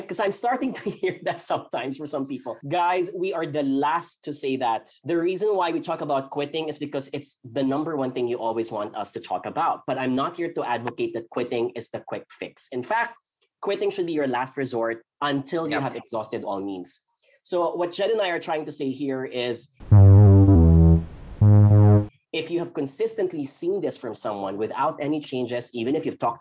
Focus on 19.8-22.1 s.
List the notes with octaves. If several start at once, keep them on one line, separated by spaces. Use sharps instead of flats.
G#2
G2
G#2
G2
G2
E2
G#2
G#2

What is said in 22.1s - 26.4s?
if you have consistently seen this from someone without any changes, even if you've talked